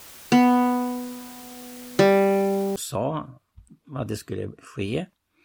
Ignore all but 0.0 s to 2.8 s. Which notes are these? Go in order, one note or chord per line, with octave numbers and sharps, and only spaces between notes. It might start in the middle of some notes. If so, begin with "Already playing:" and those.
B3
G3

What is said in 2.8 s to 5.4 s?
sa vad det skulle ske.